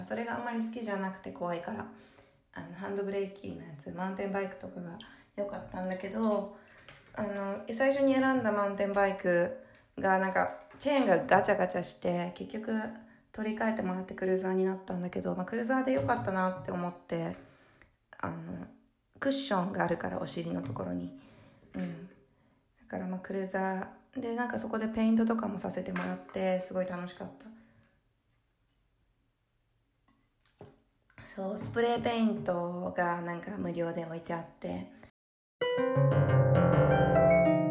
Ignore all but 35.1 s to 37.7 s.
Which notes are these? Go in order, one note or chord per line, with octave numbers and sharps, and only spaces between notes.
B4
C4
C#3
G1
C3
F1
D2
G5
E5
C#7
D#4